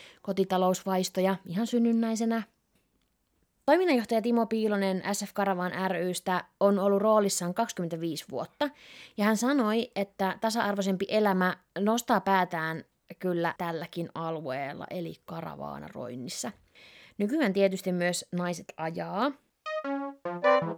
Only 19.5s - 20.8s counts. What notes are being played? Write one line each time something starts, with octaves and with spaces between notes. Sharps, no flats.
D#5
C#4
F3
C4 B4 D5
G#2 E3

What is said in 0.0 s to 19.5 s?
kotitalousvaistoja ihan synnynnäisenä. Toiminnanjohtaja Timo Piilonen SF Karavan rystä on ollut roolissaan 25 vuotta, ja hän sanoi, että tasa-arvoisempi elämä nostaa päätään kyllä tälläkin alueella, eli karavaanaroinnissa. Nykyään tietysti myös naiset ajaa,